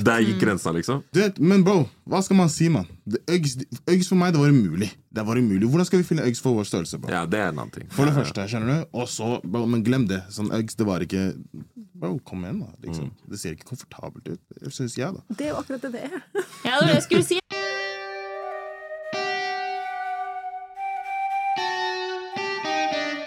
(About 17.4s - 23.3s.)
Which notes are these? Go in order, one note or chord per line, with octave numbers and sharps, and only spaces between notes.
G4 D#5
D5
C5
D5
D#5
F#5
D#5
D#5
G4 F#5
G5
F#5
G5
G5
F#4 A5
G5
G4 A5
A5
D#4 G5
D4 D#5